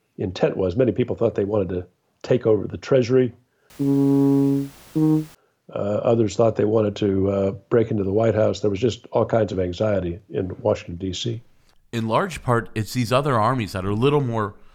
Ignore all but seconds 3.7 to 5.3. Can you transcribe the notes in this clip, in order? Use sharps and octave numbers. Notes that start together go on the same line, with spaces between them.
C#3
D#3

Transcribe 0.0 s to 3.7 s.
intent was. Many people thought they wanted to take over the Treasury.